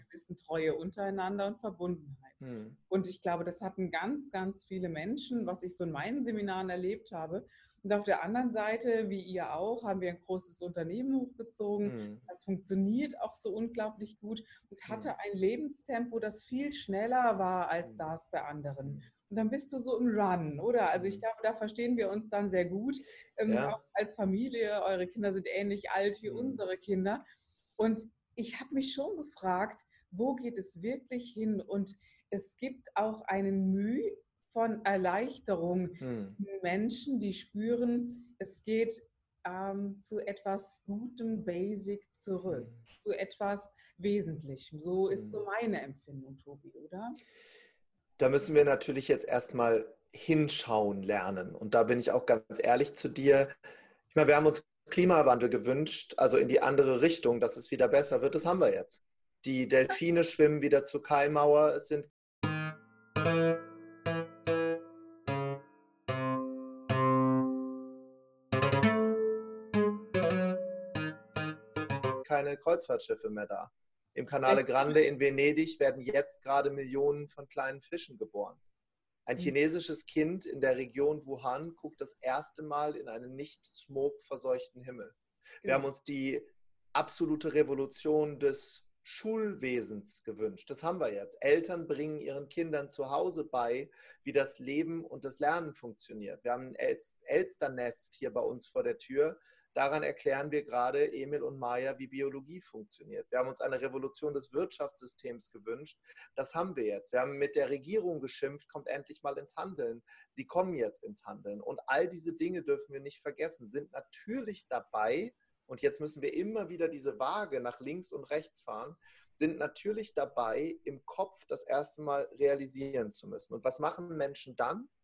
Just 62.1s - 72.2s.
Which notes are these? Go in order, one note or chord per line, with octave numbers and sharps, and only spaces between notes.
D#3
D#3
E3
E3
E3
C#3
C3
C3
C3
C#3
C#3
A3
G#3
F#3
E3
F#3
D#3
D#3
D#3
C#3
C3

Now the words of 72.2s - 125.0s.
keine Kreuzfahrtschiffe mehr da. Im Canale Grande in Venedig werden jetzt gerade Millionen von kleinen Fischen geboren. Ein mhm. chinesisches Kind in der Region Wuhan guckt das erste Mal in einen nicht smoke-verseuchten Himmel. Wir haben uns die absolute Revolution des Schulwesens gewünscht. Das haben wir jetzt. Eltern bringen ihren Kindern zu Hause bei, wie das Leben und das Lernen funktioniert. Wir haben ein Elsternest hier bei uns vor der Tür. Daran erklären wir gerade Emil und Maya, wie Biologie funktioniert. Wir haben uns eine Revolution des Wirtschaftssystems gewünscht. Das haben wir jetzt. Wir haben mit der Regierung geschimpft, kommt endlich mal ins Handeln. Sie kommen jetzt ins Handeln. Und all diese Dinge dürfen wir nicht vergessen, sind natürlich dabei, und jetzt müssen wir immer wieder diese Waage nach links und rechts fahren, sind natürlich dabei, im Kopf das erste Mal realisieren zu müssen. Und was machen Menschen dann?